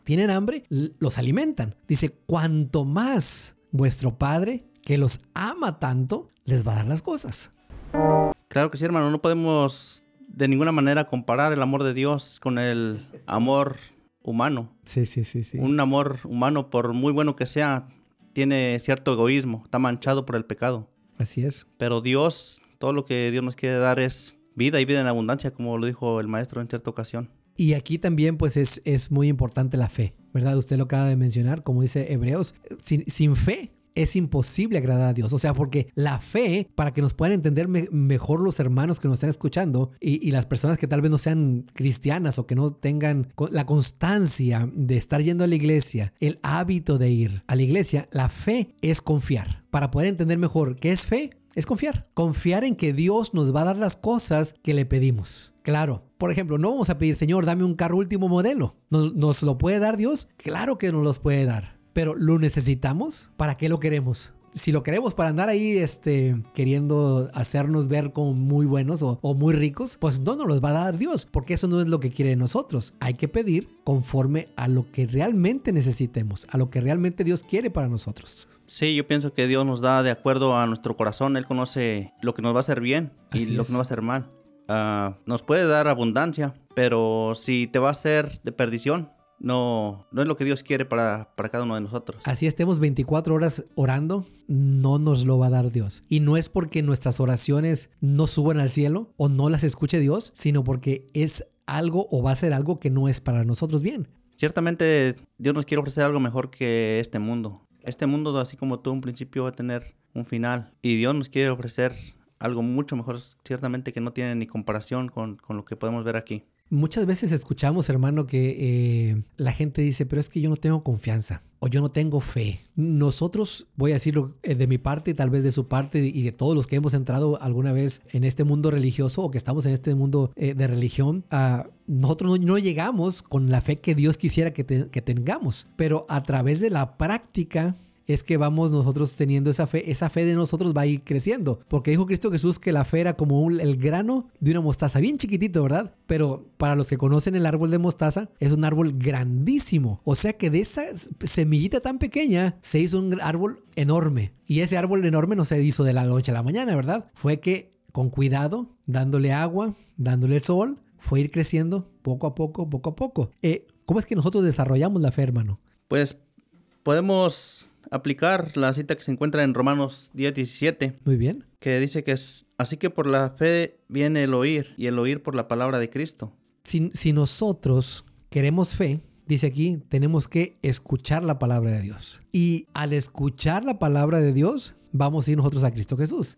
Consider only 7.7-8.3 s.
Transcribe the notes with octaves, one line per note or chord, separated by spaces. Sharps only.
D#3 D4
G4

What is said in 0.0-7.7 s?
Tienen hambre, los alimentan. Dice, cuanto más vuestro Padre, que los ama tanto, les va a dar las cosas.